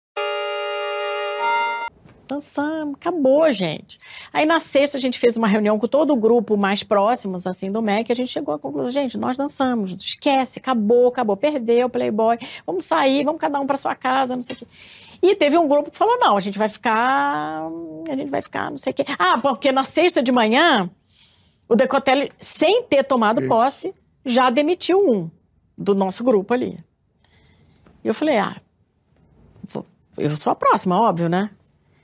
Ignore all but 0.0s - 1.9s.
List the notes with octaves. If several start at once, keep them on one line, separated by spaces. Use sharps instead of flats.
G#4 A#4 D5
F5 A#5